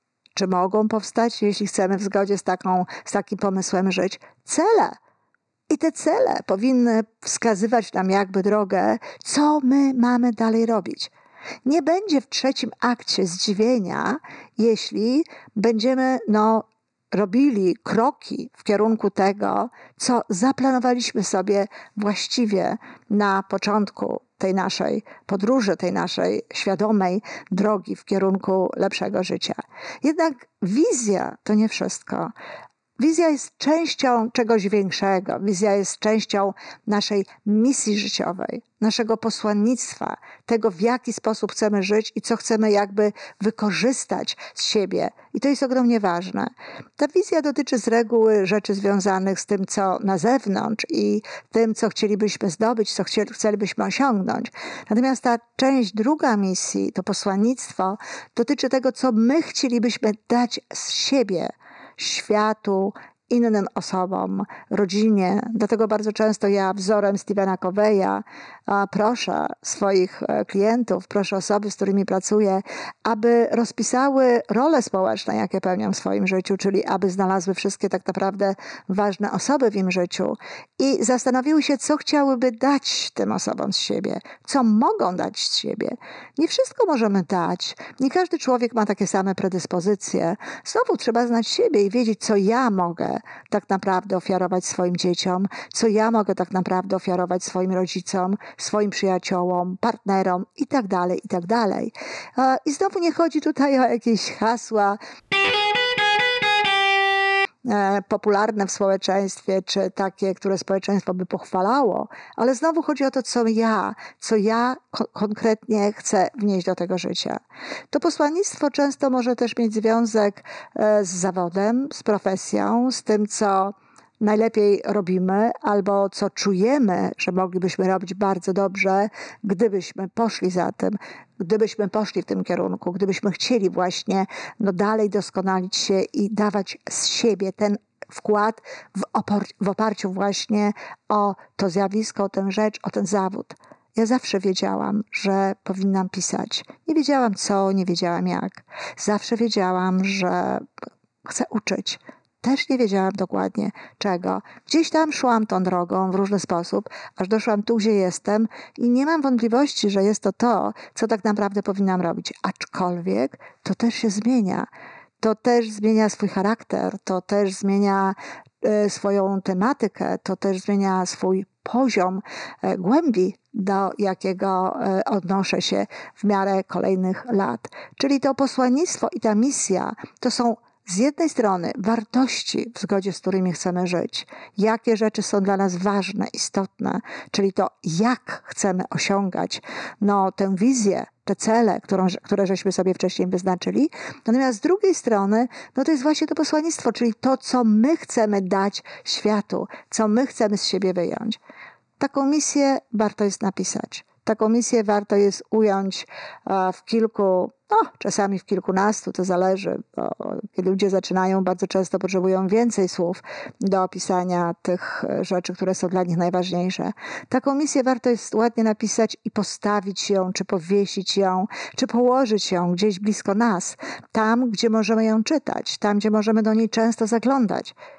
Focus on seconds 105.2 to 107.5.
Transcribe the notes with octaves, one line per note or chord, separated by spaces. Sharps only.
G4
B4
G#4
B4
G#4
B4
G#4
G4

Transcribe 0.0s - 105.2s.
czy mogą powstać, jeśli chcemy w zgodzie z, taką, z takim pomysłem żyć, cele. I te cele powinny wskazywać nam jakby drogę, co my mamy dalej robić. Nie będzie w trzecim akcie zdziwienia, jeśli będziemy no, robili kroki w kierunku tego, co zaplanowaliśmy sobie właściwie na początku tej naszej podróży, tej naszej świadomej drogi w kierunku lepszego życia. Jednak wizja to nie wszystko. Wizja jest częścią czegoś większego. Wizja jest częścią naszej misji życiowej, naszego posłannictwa, tego w jaki sposób chcemy żyć i co chcemy jakby wykorzystać z siebie. I to jest ogromnie ważne. Ta wizja dotyczy z reguły rzeczy związanych z tym, co na zewnątrz i tym, co chcielibyśmy zdobyć, co chcielibyśmy osiągnąć. Natomiast ta część druga misji, to posłannictwo, dotyczy tego, co my chcielibyśmy dać z siebie światu, innym osobom, rodzinie. Dlatego bardzo często ja wzorem Stevena Coveya proszę swoich e, klientów, proszę osoby, z którymi pracuję, aby rozpisały role społeczne, jakie pełnią w swoim życiu, czyli aby znalazły wszystkie tak naprawdę ważne osoby w im życiu i zastanowiły się, co chciałyby dać tym osobom z siebie, co mogą dać z siebie. Nie wszystko możemy dać. Nie każdy człowiek ma takie same predyspozycje. Znowu trzeba znać siebie i wiedzieć, co ja mogę tak naprawdę ofiarować swoim dzieciom, co ja mogę tak naprawdę ofiarować swoim rodzicom, swoim przyjaciołom, partnerom itd., tak itd. Tak I znowu nie chodzi tutaj o jakieś hasła